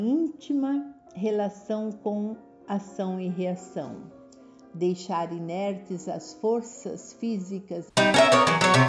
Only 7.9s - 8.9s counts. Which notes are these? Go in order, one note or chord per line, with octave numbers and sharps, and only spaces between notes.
G3 D#4
C#4 A#4 E5
B3 A#4 C#5
E3 F#3
F#3 C#5
C3 C#5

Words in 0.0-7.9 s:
íntima relação com ação e reação. Deixar inertes as forças físicas